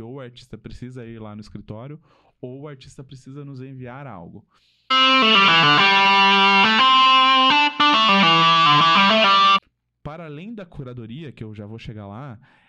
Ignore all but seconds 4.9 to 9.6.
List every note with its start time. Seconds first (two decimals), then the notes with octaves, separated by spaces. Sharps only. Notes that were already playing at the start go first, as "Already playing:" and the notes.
Already playing: C4
5.22 A3
5.35 G3
5.48 E3
5.63 D3
5.78 G3
6.64 A3
6.79 C4
7.50 D4
7.80 D4
7.94 A3
8.09 G3
8.23 E3
8.66 D3
8.81 E3
8.95 G3
9.09 A3
9.24 G3